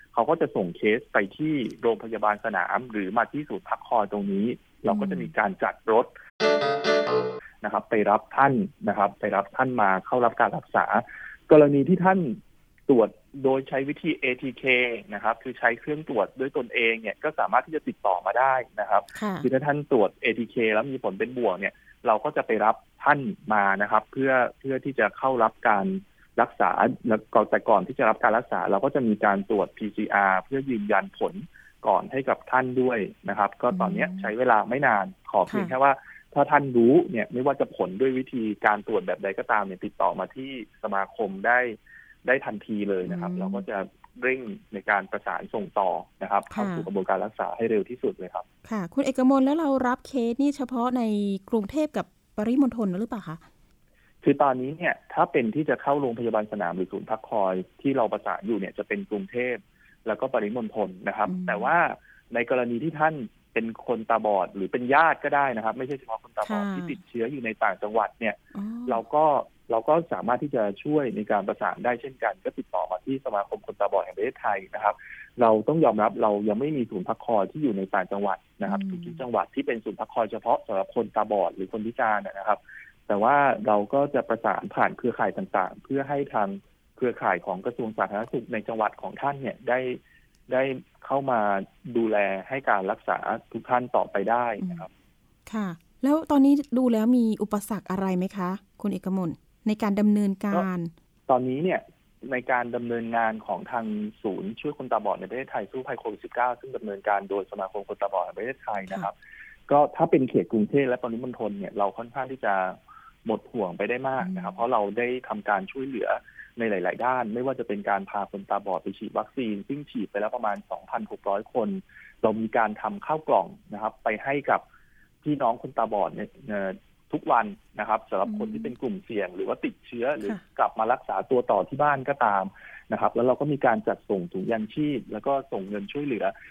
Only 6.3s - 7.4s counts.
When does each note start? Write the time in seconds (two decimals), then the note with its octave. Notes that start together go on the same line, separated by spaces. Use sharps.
6.40 F#3 A3 D4
6.61 C#3
6.84 F#3 A3 D4
7.07 B1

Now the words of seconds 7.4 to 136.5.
นะครับ ไปรับท่านนะครับ ไปรับท่านมาเข้ารับการรักษากรณีที่ท่านตรวจ โดยใช้วิธี ATK นะครับ คือใช้เครื่องตรวจด้วยตนเองเนี่ยก็สามารถที่จะติดต่อมาได้นะครับ คือถ้าท่านตรวจ ATK แล้วมีผลเป็นบวกเนี่ย เราก็จะไปรับท่านมานะครับ เพื่อเพื่อที่จะเข้ารับการรักษา แล้วก่อนแต่ก่อนที่จะรับการรักษา เราก็จะมีการตรวจ PCR เพื่อยืนยันผล ก่อนให้กับท่านด้วยนะครับ ก็ตอนนี้ใช้เวลาไม่นานขอเพียงแค่ว่าถ้าท่านรู้เนี่ยไม่ว่าจะผลด้วยวิธีการตรวจแบบใดก็ตามเนี่ยติดต่อมาที่สมาคมได้ได้ทันทีเลยนะครับ เราก็จะเร่งในการประสานส่งต่อนะครับเข้าสู่กระบวนการรักษาให้เร็วที่สุดเลยครับ ค่ะ คุณเอกมลแล้วเรารับเคสนี่เฉพาะในกรุงเทพกับปริมณฑลหรือเปล่าคะคือตอนนี้เนี่ยถ้าเป็นที่จะเข้าโรงพยาบาลสนามหรือศูนย์พักคอยที่เราประสานอยู่เนี่ยจะเป็นกรุงเทพแล้วก็ปริมณฑลนะครับ แต่ว่าในกรณีที่ท่านเป็นคนตาบอดหรือเป็นญาติก็ได้นะครับ ไม่ใช่เฉพาะคนตาบอดที่ติดเชื้ออยู่ในต่างจังหวัดเนี่ยเราก็เราก็สามารถที่จะช่วยในการประสานได้เช่นกัน ก็ติดต่อมาที่สมาคมคนตาบอดแห่งประเทศไทยนะครับเราต้องยอมรับเรายังไม่มีศูนย์พักคอยที่อยู่ในต่างจังหวัดนะครับทุกจังหวัดที่เป็นศูนย์พักคอยเฉพาะสำหรับคนตาบอดหรือคนพิการนะครับแต่ว่าเราก็จะประสานผ่านเครือข่ายต่างๆ เพื่อให้ทางเครือข่ายของกระทรวงสาธารณสุขในจังหวัดของท่านเนี่ยได้ได้เข้ามาดูแลให้การรักษาทุกท่านต่อไปได้นะครับค่ะแล้วตอนนี้ดูแล้วมีอุปสรรคอะไรไหมคะคุณเอกมลในการดำเนินการตอนนี้เนี่ยในการดำเนินงานของทาง ศูนย์ช่วยคนตาบอดในประเทศไทยสู้ภัยโควิด -19 ซึ่งดำเนินการโดยสมาคมคนตาบอดในประเทศไทยนะครับ ก็ถ้าเป็นเขตกรุงเทพและปริมณฑลเนี่ยเราค่อนข้างที่จะหมดห่วงไปได้มากนะครับ เพราะเราได้ทำการช่วยเหลือในหลาย ๆ ด้าน ไม่ว่าจะเป็นการพาคนตาบอดไปฉีดวัคซีน ซึ่งฉีดไปแล้วประมาณ 2,600 คน เรามีการทำข้าวกล่องนะครับ ไปให้กับพี่น้องคนตาบอดเนี่ยทุกวันนะครับสำหรับคนที่เป็นกลุ่มเสี่ยง หรือว่าติดเชื้อหรือกลับมารักษาตัวต่อที่บ้านก็ตามนะครับ แล้วเราก็มีการจัดส่งถุงยางชีพ แล้วก็ส่งเงินช่วยเหลือ